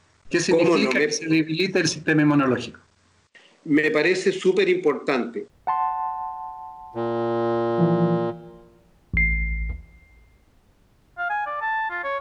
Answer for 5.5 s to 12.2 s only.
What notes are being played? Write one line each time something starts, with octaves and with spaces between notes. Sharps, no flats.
F#5 A5 C6
A#2
E3 F3
A1 C7
F5
G#5
D5
A5
F4
C#5